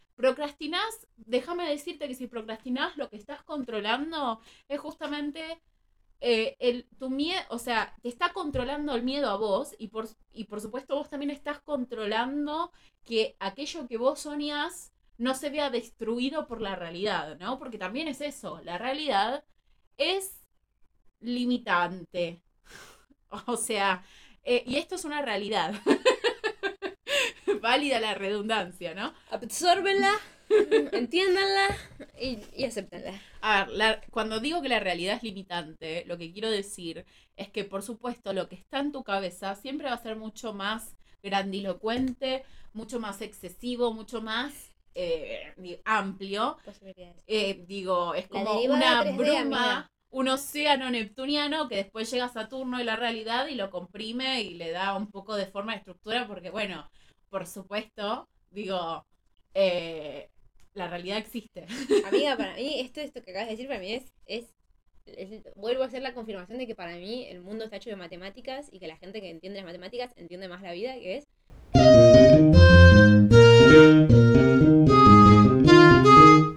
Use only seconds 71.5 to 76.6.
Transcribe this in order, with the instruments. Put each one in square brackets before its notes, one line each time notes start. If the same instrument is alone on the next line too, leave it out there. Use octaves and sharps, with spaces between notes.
[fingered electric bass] C3 [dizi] D#5 F5
[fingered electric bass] A#2
C3
C3
D#3
[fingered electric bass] F2 [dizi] C5
[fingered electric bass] F2
G#2
[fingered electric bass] A#2 [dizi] A#4
[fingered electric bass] C3
D#3
[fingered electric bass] A#2 [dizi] A#4 C5
[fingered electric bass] C3
D#3
[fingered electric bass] C3 [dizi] G#4
[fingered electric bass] G#2
G#2
C3
[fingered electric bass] D#3 [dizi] F4
[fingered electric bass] C3
[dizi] G#4
[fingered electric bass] D#3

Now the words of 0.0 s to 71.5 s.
Procrastinás, déjame decirte que si procrastinás, lo que estás controlando es justamente eh, el, tu miedo, o sea, te está controlando el miedo a vos y por, y por supuesto vos también estás controlando que aquello que vos soñás no se vea destruido por la realidad, ¿no? Porque también es eso, la realidad es limitante. O sea, eh, y esto es una realidad. Válida la redundancia, ¿no? Absórbenla, entiéndanla y, y acéptenla. A ver, la- cuando digo que la realidad es limitante, lo que quiero decir es que, por supuesto, lo que está en tu cabeza siempre va a ser mucho más grandilocuente, mucho más excesivo, mucho más eh, amplio. Posibilidades. Eh, digo, es como una 3D, bruma, amiga. un océano neptuniano que después llega a Saturno y la realidad y lo comprime y le da un poco de forma de estructura, porque, bueno, por supuesto, digo, eh, la realidad existe. Amiga, para mí, esto, esto que acabas de decir, para mí es, es, es- Vuelvo a hacer la confirmación de que para mí el mundo está hecho de matemáticas y que la gente que entiende las matemáticas entiende más la vida, que es.